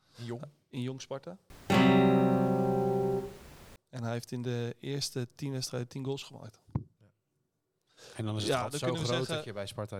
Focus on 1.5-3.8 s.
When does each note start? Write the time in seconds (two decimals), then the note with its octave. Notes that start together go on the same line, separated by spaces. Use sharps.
1.70 C3 F#3 G3